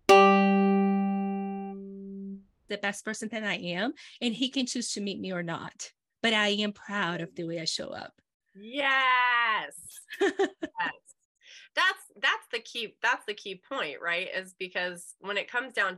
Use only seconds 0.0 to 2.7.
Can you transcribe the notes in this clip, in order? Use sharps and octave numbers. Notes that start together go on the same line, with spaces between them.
G3 G4